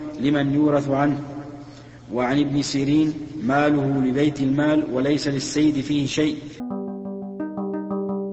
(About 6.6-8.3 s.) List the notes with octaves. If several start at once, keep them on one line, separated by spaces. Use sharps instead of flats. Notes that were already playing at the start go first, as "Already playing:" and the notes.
Already playing: B3
G3
G3
G3
G3
D#4
G3
D#4
G3
G3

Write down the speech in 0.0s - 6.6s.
لمن يورث عنه. وعن ابن سيرين ماله لبيت المال وليس للسيد فيه شيء